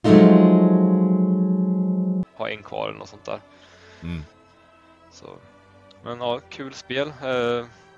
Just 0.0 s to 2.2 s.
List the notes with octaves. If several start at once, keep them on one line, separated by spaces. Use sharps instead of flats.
F3 F#3 G#3 A3 D#4 F4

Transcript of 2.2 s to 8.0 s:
har en kvar eller något sånt där. Mm. Så. Men ja, kul spel. Eh,